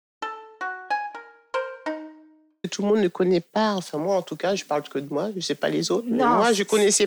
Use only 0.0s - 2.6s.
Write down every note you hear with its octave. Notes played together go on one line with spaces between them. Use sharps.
A4
F#4
G#5
A#4
A#4 C5
D#4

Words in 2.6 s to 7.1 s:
tout le monde ne connaît pas. Enfin, moi, en tout cas, je parle que de moi, je ne sais pas les autres. mais Non, moi, je ne connaissais